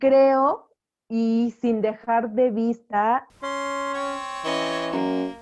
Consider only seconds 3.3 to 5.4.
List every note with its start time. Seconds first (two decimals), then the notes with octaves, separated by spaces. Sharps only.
3.43 C#4 C6
3.94 C4 C#5
4.45 E3 C#4 D#5
4.93 F#2 A#3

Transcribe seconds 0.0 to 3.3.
creo, y sin dejar de vista